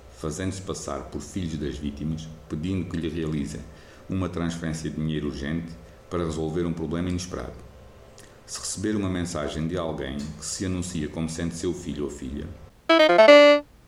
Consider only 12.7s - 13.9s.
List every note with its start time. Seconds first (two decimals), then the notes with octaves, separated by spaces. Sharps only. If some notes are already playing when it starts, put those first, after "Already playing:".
12.89 E4
12.99 D#4
13.09 F3
13.18 A3
13.28 D4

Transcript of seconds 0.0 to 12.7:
fazendo-se passar por filhos das vítimas, pedindo que lhe realizem uma transferência de dinheiro urgente para resolver um problema inesperado. Se receber uma mensagem de alguém que se anuncia como sendo seu filho ou filha,